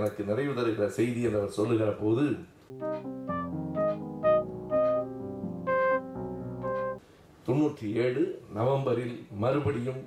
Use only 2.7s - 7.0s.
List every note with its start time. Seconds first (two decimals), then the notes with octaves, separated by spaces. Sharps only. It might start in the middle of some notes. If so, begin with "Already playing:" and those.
Already playing: C3
2.81 G3 D#4
3.04 C4
3.29 F2 D5
3.52 D#3
3.76 G#3 D#5
4.00 B3
4.23 B1 D#5
4.48 B2
4.71 C4 D#5
4.96 G4
5.20 G2
5.43 F3
5.67 G3 C5
5.91 C4
6.15 B1
6.40 B2
6.63 G3 C5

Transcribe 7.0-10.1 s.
தொண்ணூற்றி ஏழு நவம்பரில் மறுபடியும்